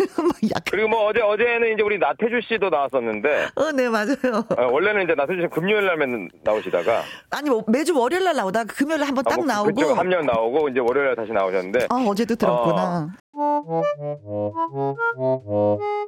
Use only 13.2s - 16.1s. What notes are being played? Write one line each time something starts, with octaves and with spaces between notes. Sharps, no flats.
D4
E3
D5
D3
G#2
E4
C#3
A#4
C3
G#2
G#4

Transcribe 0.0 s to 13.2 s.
뭐. 그리고 뭐 어제, 어제는 이제 우리 나태주 씨도 나왔었는데, 어, 네, 맞아요. 어, 원래는 이제 나태주 씨 금요일 날만 나오시다가, 아니, 뭐, 매주 월요일 날 나오다가 금요일 날 한번 딱 아, 뭐 나오고. 그쪽 한년 나오고, 이제 월요일 날 다시 나오셨는데, 아, 어제도 들었구나.